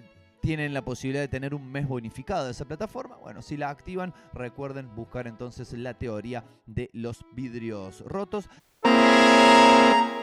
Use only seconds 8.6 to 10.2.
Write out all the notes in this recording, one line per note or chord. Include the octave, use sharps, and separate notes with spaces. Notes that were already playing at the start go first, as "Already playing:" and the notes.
A#3 C4 E4 G#4 C#5 A#5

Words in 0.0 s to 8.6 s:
tienen la posibilidad de tener un mes bonificado de esa plataforma. Bueno, si la activan, recuerden buscar entonces la teoría de los vidrios rotos.